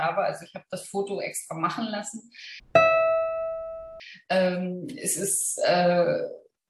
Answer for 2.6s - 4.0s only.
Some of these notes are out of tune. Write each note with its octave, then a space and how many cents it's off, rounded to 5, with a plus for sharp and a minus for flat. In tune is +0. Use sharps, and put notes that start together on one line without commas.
E5 -15